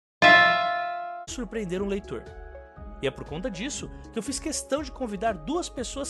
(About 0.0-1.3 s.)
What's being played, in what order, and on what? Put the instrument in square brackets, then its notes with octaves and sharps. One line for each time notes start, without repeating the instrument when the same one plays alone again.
[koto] F4 E5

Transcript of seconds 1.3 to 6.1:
surpreender um leitor. E é por conta disso que eu fiz questão de convidar duas pessoas